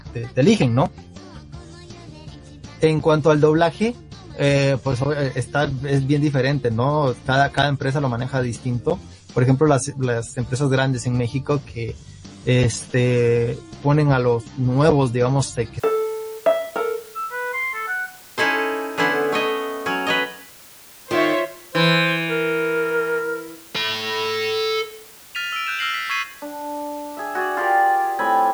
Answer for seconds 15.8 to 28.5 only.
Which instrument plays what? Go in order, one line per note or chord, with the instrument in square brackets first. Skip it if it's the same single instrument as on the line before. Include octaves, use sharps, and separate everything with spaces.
[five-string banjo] A4
E5
A4 A#4
[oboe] E6
B4
C6
A4
F#5
[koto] C#4 D#4 E4 A4 C5
D3 B3 C#4 E4 C5
A3 C#5 D#5
F#3 C#4
B4 C#5 D#5
[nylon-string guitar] D#3 [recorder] F4 [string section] C5 C#5 E5
[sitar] E3 [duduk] C5
[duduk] A#4
[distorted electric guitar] A4 B5
[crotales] F6 A6 B6 D#7 F7
E6 D7
F#6 G6 E7
E6 F6 A#6 C7 F#7
B6
C#6 E6 G#6 B6 C7 D#7
[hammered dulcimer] D4
G#4 E5
F#4 G#4 D5
F4 G4 G#4 A#4
A2 C4 G#5 B5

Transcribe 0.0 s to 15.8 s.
te eligen, ¿no? En cuanto al doblaje, eh, pues está, es bien diferente, ¿no? Cada, cada empresa lo maneja distinto. Por ejemplo, las, las empresas grandes en México que, este, ponen a los nuevos, digamos,